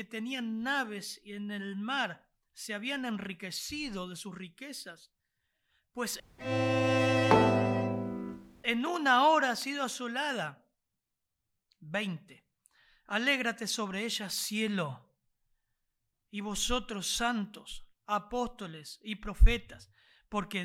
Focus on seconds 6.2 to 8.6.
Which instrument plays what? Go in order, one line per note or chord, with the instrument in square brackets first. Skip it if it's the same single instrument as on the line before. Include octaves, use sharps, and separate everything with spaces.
[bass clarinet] A2 [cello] C4 E5
[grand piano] G3 B3 E4 [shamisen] A3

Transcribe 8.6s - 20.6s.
en una hora ha sido asolada 20. Alégrate sobre ella, cielo, y vosotros santos, apóstoles y profetas, porque